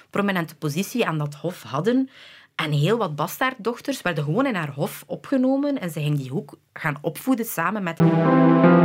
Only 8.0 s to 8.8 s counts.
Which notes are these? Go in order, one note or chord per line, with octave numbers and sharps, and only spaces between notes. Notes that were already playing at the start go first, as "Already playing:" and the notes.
Already playing: D#3 E3 G3
C4
F3